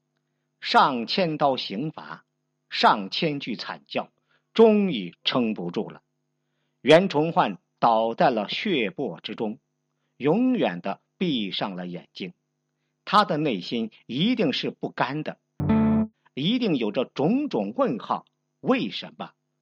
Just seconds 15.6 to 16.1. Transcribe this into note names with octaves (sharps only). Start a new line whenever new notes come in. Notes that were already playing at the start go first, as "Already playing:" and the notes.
Already playing: F#2 D3
A3